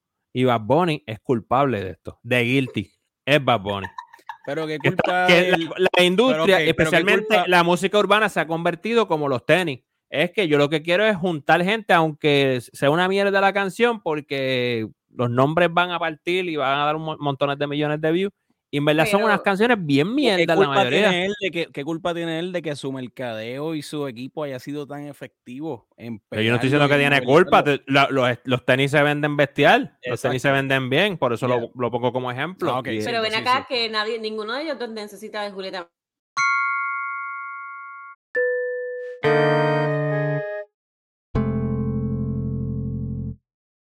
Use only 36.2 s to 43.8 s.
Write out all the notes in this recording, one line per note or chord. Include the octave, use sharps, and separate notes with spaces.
C#6 F6 C7 C#7
B4 A6
D3 A#3 D#4 A4 D#5 G6
G#4
F1 C3 G#3 A3